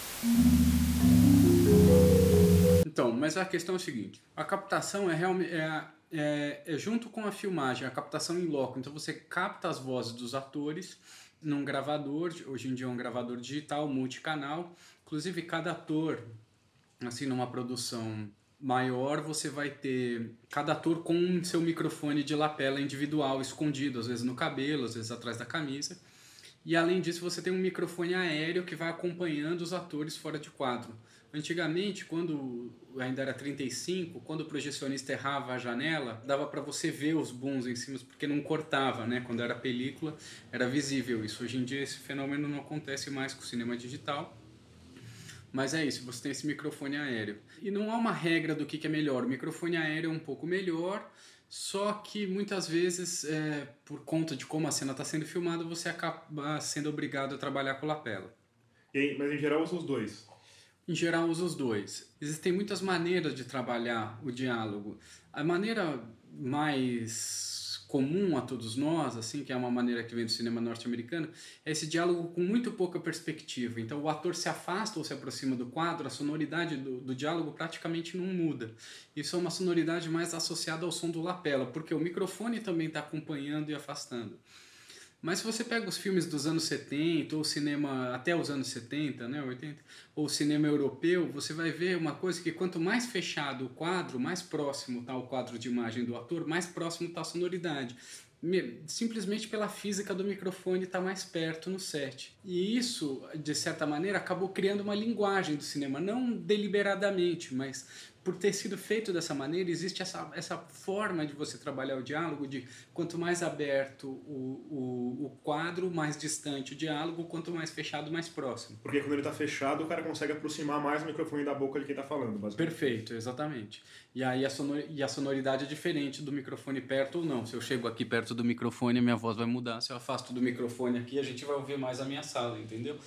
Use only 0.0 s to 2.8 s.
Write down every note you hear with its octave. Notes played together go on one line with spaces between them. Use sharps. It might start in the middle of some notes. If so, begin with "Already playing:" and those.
A#3
D#2 D#3 F#3 B3
G#2 F3 B3
C#4
F4
F2 D#3 F#3 G#4
B4
A#4
F#2 F3 G#4
B4